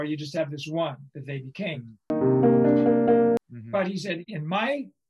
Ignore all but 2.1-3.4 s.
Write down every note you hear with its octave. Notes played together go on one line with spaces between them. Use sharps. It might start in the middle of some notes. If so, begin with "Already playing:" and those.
Already playing: D#3 A#3 D#4
C3
A#3
D4
A#3
A#3